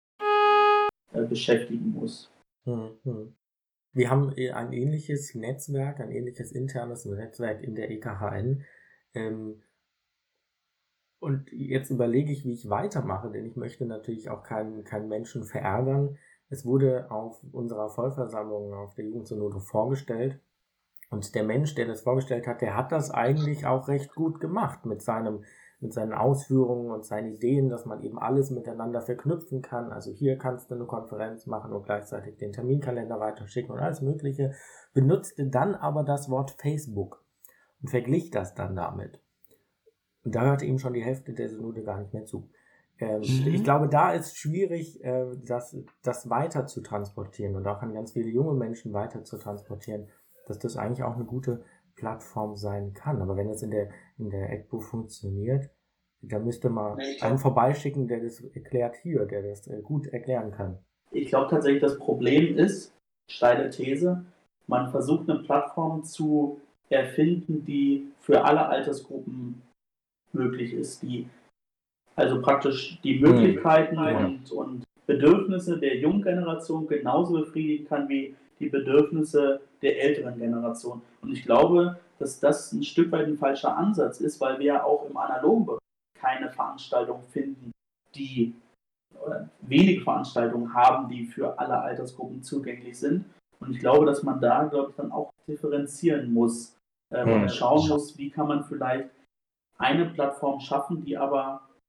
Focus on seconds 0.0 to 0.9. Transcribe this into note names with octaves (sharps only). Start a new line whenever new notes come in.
G#4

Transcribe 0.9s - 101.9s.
äh, beschäftigen muss. Hm, hm. Wir haben äh, ein ähnliches Netzwerk, ein ähnliches internes Netzwerk in der EKHN. Ähm, und jetzt überlege ich, wie ich weitermache, denn ich möchte natürlich auch keinen, keinen Menschen verärgern. Es wurde auf unserer Vollversammlung auf der Jugendsynode vorgestellt. Und der Mensch, der das vorgestellt hat, der hat das eigentlich auch recht gut gemacht mit seinem, mit seinen Ausführungen und seinen Ideen, dass man eben alles miteinander verknüpfen kann. Also hier kannst du eine Konferenz machen und gleichzeitig den Terminkalender weiterschicken und alles Mögliche. Benutzte dann aber das Wort Facebook und verglich das dann damit. Und da hörte ihm schon die Hälfte der Synode gar nicht mehr zu. Ähm, mhm. Ich glaube, da ist schwierig, äh, das, das weiter zu transportieren und auch an ganz viele junge Menschen weiter zu transportieren, dass das eigentlich auch eine gute Plattform sein kann. Aber wenn es in der, in der ECBO funktioniert, da müsste man einen vorbeischicken, der das erklärt hier, der das äh, gut erklären kann. Ich glaube tatsächlich, das Problem ist, steile These, man versucht eine Plattform zu erfinden, die für alle Altersgruppen möglich ist, die also praktisch die Möglichkeiten mhm. und, und Bedürfnisse der jungen Generation genauso befriedigen kann wie die Bedürfnisse der älteren Generation. Und ich glaube, dass das ein Stück weit ein falscher Ansatz ist, weil wir ja auch im analogen Bereich keine Veranstaltung finden, die oder wenige Veranstaltungen haben, die für alle Altersgruppen zugänglich sind. Und ich glaube, dass man da, glaube ich, dann auch differenzieren muss äh, und schauen muss, wie kann man vielleicht eine Plattform schaffen, die aber